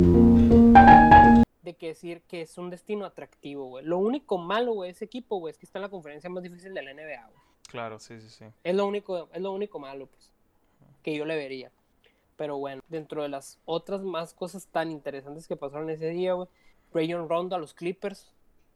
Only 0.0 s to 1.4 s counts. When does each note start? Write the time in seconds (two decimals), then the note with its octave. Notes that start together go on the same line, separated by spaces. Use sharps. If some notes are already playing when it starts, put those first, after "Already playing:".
Already playing: F2
0.14 A#3
0.51 A#3
0.75 G5
0.87 D#3 G#5
1.11 G#5
1.23 A#3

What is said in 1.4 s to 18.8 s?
de que decir que es un destino atractivo, güey. Lo único malo, güey, de ese equipo, güey, es que está en la conferencia más difícil de la NBA, güey. Claro, sí, sí, sí. Es lo único, es lo único malo, pues, que yo le vería. Pero bueno, dentro de las otras más cosas tan interesantes que pasaron ese día, güey, Rayon Rondo a los Clippers.